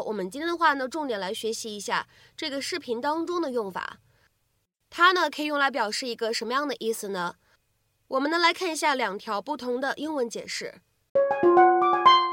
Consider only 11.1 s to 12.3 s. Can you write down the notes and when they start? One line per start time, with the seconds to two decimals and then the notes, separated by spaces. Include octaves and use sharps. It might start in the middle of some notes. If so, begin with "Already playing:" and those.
11.15 C#5
11.31 G#5
11.43 F4
11.57 F#5
11.82 D6
11.93 G#5
12.06 C6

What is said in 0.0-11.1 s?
我们今天的话呢，重点来学习一下这个视频当中的用法。它呢，可以用来表示一个什么样的意思呢？我们呢来看一下两条不同的英文解释。